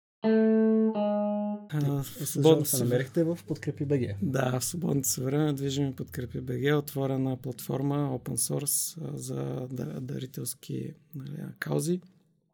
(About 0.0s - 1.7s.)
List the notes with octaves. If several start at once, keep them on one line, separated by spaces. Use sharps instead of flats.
A3
G#3